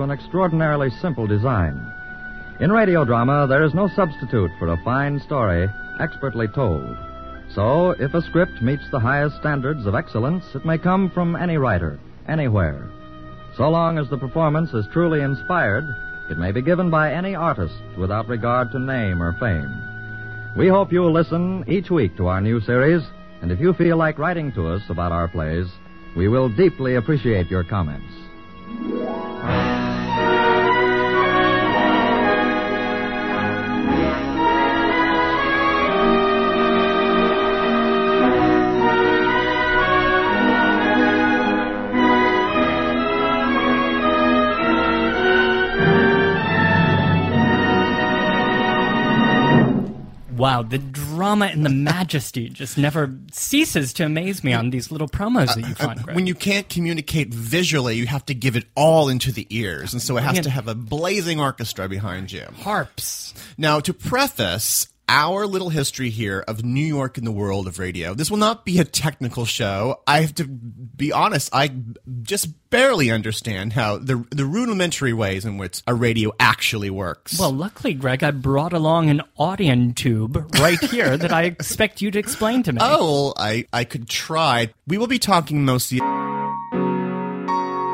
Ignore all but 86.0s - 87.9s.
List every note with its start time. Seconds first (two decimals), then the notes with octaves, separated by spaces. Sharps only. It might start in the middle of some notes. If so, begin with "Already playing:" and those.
Already playing: C#3 G#3 B3 A#5 C#6
86.72 C#3 F#3 B3
87.48 A#5 C#6